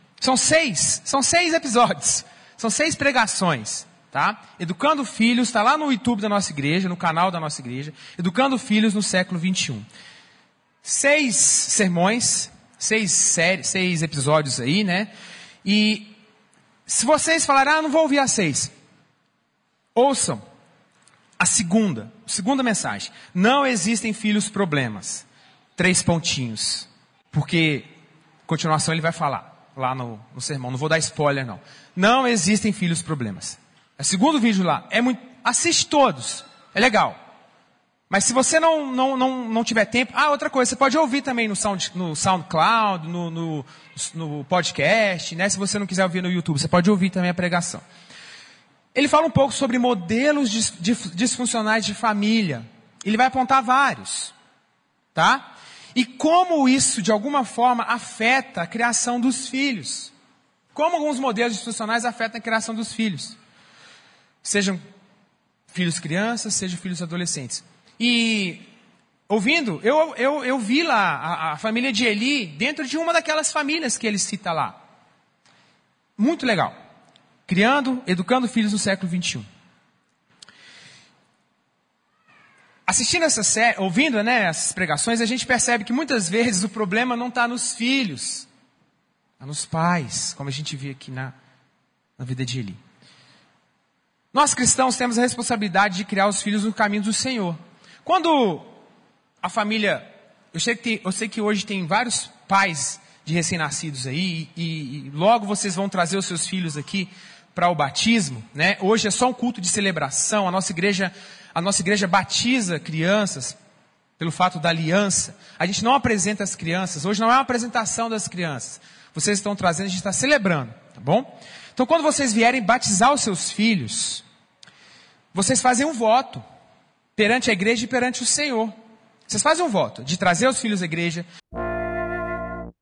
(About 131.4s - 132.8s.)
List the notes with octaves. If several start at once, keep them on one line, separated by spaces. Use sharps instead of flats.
A#1 F4 E5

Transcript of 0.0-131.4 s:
São seis, são seis episódios, são seis pregações, tá? Educando Filhos, está lá no YouTube da nossa igreja, no canal da nossa igreja, Educando Filhos no século 21. Seis sermões, seis séries, seis episódios aí, né? E se vocês falarem, ah, não vou ouvir as seis, ouçam. A segunda, segunda mensagem. Não existem filhos problemas. Três pontinhos. Porque, continuação ele vai falar lá no, no sermão. Não vou dar spoiler não. Não existem filhos problemas. É o segundo vídeo lá. É muito, assiste todos. É legal. Mas se você não, não, não, não tiver tempo, ah, outra coisa, você pode ouvir também no, Sound, no SoundCloud, no, no, no podcast, né? Se você não quiser ouvir no YouTube, você pode ouvir também a pregação. Ele fala um pouco sobre modelos disfuncionais de família. Ele vai apontar vários. Tá? E como isso, de alguma forma, afeta a criação dos filhos. Como alguns modelos disfuncionais afetam a criação dos filhos. Sejam filhos crianças, sejam filhos adolescentes. E, ouvindo, eu, eu, eu vi lá a, a família de Eli dentro de uma daquelas famílias que ele cita lá. Muito legal criando, educando filhos no século 21. Assistindo essa série, ouvindo né, essas pregações, a gente percebe que muitas vezes o problema não está nos filhos, está nos pais, como a gente vê aqui na, na vida de Eli. Nós cristãos temos a responsabilidade de criar os filhos no caminho do Senhor. Quando a família, eu sei que, tem, eu sei que hoje tem vários pais de recém-nascidos aí, e, e, logo vocês vão trazer os seus filhos aqui para o batismo, né? Hoje é só um culto de celebração. A nossa igreja, a nossa igreja batiza crianças pelo fato da aliança. A gente não apresenta as crianças. Hoje não é uma apresentação das crianças. Vocês estão trazendo, a gente está celebrando, tá bom? Então, quando vocês vierem batizar os seus filhos, vocês fazem um voto perante a igreja e perante o Senhor. Vocês fazem um voto de trazer os filhos à igreja,